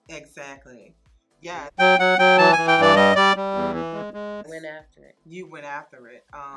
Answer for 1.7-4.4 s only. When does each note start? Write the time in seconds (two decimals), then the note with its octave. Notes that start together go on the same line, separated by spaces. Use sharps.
1.79 F#3 G5
1.99 F#3 F#5
2.19 F#3 G5
2.38 E3 A5
2.53 E3 G#5
2.68 G5
2.78 G2 D5
2.96 G3 D#5
3.15 G3 D5
3.36 G3
3.54 E2
3.74 E3
3.93 G#3
4.14 G#3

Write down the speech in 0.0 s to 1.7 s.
Exactly. Yes.